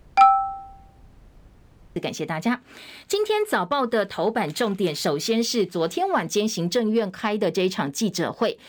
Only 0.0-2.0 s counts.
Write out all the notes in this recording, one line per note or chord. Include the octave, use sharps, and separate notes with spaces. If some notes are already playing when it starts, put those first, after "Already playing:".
G5 E6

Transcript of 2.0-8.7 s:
感谢大家。今天早报的头版重点，首先是昨天晚间行政院开的这一场记者会。